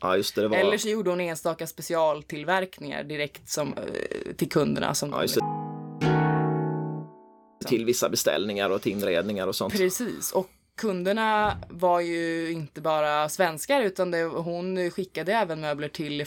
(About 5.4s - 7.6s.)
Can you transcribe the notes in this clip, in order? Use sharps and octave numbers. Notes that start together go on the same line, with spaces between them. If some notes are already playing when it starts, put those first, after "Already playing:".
Already playing: D#3 G#3 B3
D#3 A3 C#4 F#4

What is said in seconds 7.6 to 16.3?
liksom- Till vissa beställningar och till inredningar och sånt. Precis, och kunderna var ju inte bara svenskar utan det, hon skickade även möbler till